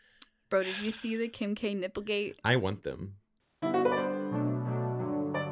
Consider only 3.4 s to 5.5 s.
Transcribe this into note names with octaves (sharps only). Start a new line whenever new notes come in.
D3 G3 B3 E4
F#4
B4
D5
D3 G3 B3 C5
B2 F#3 A3 D4
B2 F#3 A3 D4
G2 D3 F#3
D3 F#3 D5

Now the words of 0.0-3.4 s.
Bro, did you see the Kim K Nipplegate? I want them.